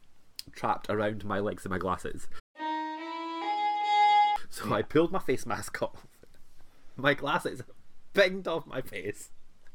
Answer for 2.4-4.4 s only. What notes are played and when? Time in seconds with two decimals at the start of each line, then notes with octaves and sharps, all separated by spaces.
2.57 D#4
2.99 E4
3.41 G#4
3.82 G#4